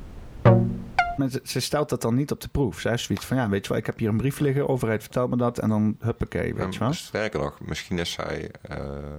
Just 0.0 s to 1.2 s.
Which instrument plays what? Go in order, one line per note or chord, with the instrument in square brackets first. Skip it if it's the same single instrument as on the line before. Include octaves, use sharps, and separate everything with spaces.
[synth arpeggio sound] A#2 F#3
F5